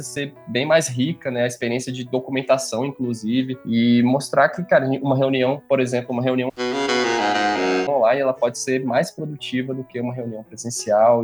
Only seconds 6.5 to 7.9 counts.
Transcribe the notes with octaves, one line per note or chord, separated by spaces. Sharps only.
B2
C#3
B2
A#2
G#2
G#2
F#2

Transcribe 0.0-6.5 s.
ser bem mais rica, né? A experiência de documentação, inclusive, e mostrar que, cara, uma reunião, por exemplo, uma reunião